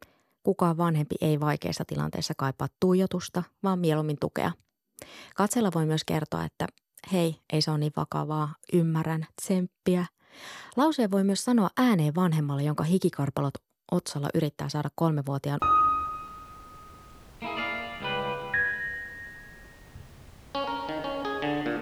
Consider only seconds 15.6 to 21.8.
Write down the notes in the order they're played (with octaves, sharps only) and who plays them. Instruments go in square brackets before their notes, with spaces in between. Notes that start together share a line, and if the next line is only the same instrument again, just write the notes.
[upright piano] D#6
[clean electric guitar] A#3 E4 G#4
D5 F5
C#2 G3 B4
[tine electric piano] G#6 A#6
[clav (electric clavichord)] C#4
A#4
D#3
C#4
G#4
D3
A#2